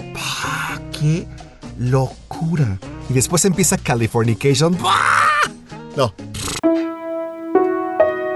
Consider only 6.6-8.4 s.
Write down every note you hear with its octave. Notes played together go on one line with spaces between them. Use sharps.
E4
F#4
D#5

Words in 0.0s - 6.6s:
¡Pah! ¡Qué locura! Y después empieza Californication. ¡Pah! No.